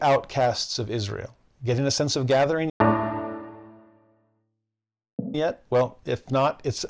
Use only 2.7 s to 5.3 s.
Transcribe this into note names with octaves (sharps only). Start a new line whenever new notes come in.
A2 D4 A#5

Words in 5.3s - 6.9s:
yet? Well, if not, it's